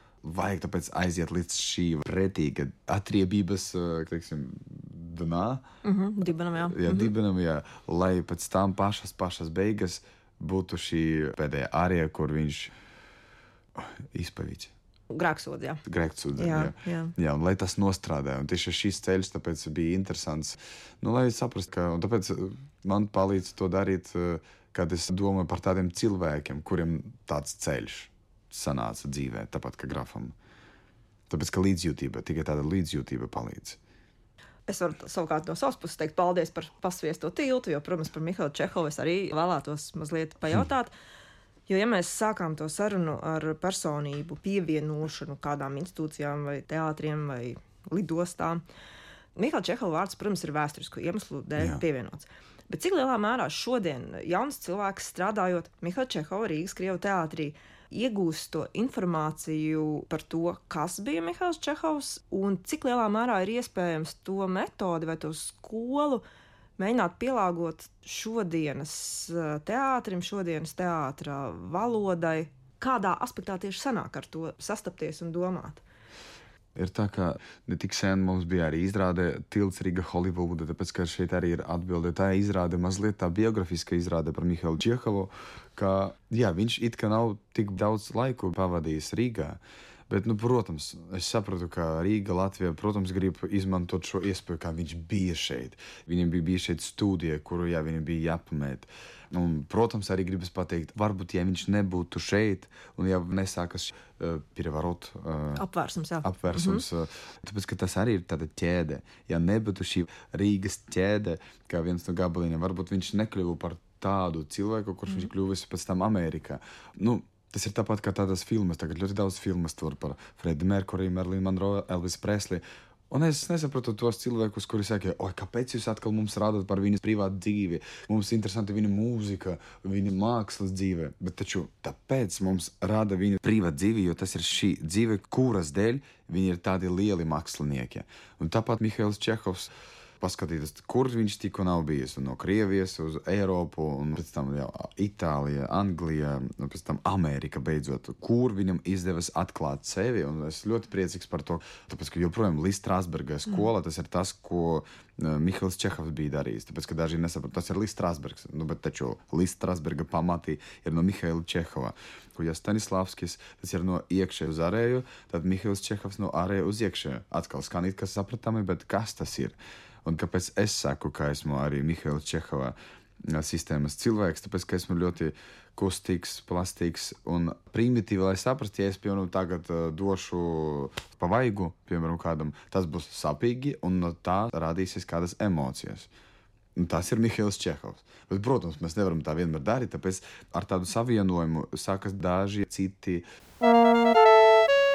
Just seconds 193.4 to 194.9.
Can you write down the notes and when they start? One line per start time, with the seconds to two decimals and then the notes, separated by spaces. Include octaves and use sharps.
193.63 A#3 E5
193.74 F5
193.84 E5
193.94 F5
194.05 E5
194.15 A4 F5
194.25 E5
194.68 C#5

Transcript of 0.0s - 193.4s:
Vajag tāpēc aiziet līdz šī pretīga atriebības, eh, teiksim, dnā. Mm -hmm, dibenam, jā. jā, mm -hmm. dibenam, jā. Lai pēc tam pašas, pašas beigas būtu šī pēdējā ārija, kur viņš oh, izpavīts. Grēksūdzi, jā. Grēksūdzi, jā, jā. jā. jā lai tas nostrādā. Un tieši šis ceļš bija interesants. Nu, lai saprastu, ka tāpēc man palīdz to darīt, kad es domāju par tādiem cilvēkiem, kuriem tāds ceļš sanāca dzīvē, tāpat kā grafam. Tāpēc, ka līdzjūtība, tikai tāda līdzjūtība palīdz. Es varu savukārt no savas puses teikt paldies par pasviesto tiltu, jo, protams, par Mihālu Čehovu es arī vēlētos mazliet pajautāt. Hmm. Jo, ja mēs sākām to sarunu ar personību pievienošanu kādām institūcijām, vai teātriem, vai lidostām, Mihāla Čehova vārds, protams, ir vēsturisku iemeslu dēļ Jā. pievienots. Bet cik lielā mērā šodien jauns cilvēks strādājot Mihāla Čehova Rīgas Krievu teātrī iegūst to informāciju par to, kas bija Mihāls Čehovs un cik lielā mērā ir iespējams to metodi vai to skolu mēģināt pielāgot šodienas eh, teātrim, šodienas teātra valodai. Kādā aspektā tieši sanāk ar to sastapties un domāt? Ir tā, ka ne tik sen mums bija arī izrāde Tilts Riga Holivuda, tāpēc, ka šeit arī ir atbilde. Tā izrāde mazliet tā biografiska izrāde par Mihālu Čehovu, ka jā, viņš it kā nav tik daudz laiku pavadījis Rīgā. Bet, nu, protams, es sapratu, ka Rīga, Latvija, protams, grib izmantot šo iespēju, kā viņš bija šeit. Viņam bija, bija šeit studija, kuru jā, viņam bija jāpamēt. Un, protams, arī gribas pateikt, varbūt, ja viņš nebūtu šeit, un ja nesākas uh, pirvarot, uh, apvērsums, jā. apvērsums mm -hmm. tāpēc, ka tas arī ir tāda ķēde. Ja nebūtu šī Rīgas ķēde, kā viens no gabaliņiem, varbūt viņš nekļuvu par tādu cilvēku, kurš mm. ir kļuvis pēc tam Amerikā. Nu, Tas ir tāpat kā tādas filmas. Tagad ļoti daudz filmas tur par Freddie Merkuriju, Merlinu Monroe, Elvisu Presliju. Un es nesaprotu tos cilvēkus, kuri saka, oi, kāpēc jūs atkal mums rādāt par viņas privātu dzīvi? Mums ir interesanti viņa mūzika, viņa mākslas dzīve. Bet taču tāpēc mums rāda viņa privāta dzīve, jo tas ir šī dzīve, kuras dēļ viņi ir tādi lieli mākslinieki. Un tāpat Mihails Čehovs paskatīties, kur viņš tikko nav bijis. No Krievijas uz Eiropu, un pēc tam jau Itālija, Anglija, un pēc tam Amerika beidzot, kur viņam izdevās atklāt sevi. Un es ļoti priecīgs par to, tāpēc, ka joprojām Līsīs Strasburgā skola, tas ir tas, ko uh, Mihāls Čehovs bija darījis. Tāpēc, ka daži nesaprot, tas ir Līsīs Strasburgs, nu, bet taču Līsīs Strasburga pamatī ir no Mihaila Čehova. Ko ja Stanislavskis, tas ir no iekšēju uz ārēju, tad Mihāls Čehovs no ārēju uz iekšēju. Atkal skanīt, kas sapratāmi, bet kas tas ir? Un kāpēc es saku, ka esmu arī Mihaila Čehova sistēmas cilvēks, tāpēc, ka esmu ļoti kustīgs, plastīgs un primitīvs, lai saprastu, ja es, piemēram, tagad došu pa vaigu, piemēram, kādam, tas būs sapīgi un no tā radīsies kādas emocijas. Un tas ir Mihails Čehovs. Bet, protams, mēs nevaram tā vienmēr darīt, tāpēc ar tādu savienojumu sākas daži citi